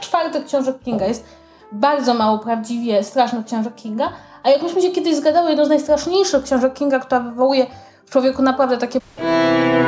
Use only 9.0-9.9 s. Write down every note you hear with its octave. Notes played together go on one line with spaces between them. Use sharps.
C3 E3 B3 E4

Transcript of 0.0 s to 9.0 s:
czwartych książek Kinga. Jest bardzo mało prawdziwie strasznych książek Kinga, a jak myśmy się kiedyś zgadały, jedną z najstraszniejszych książek Kinga, która wywołuje w człowieku naprawdę takie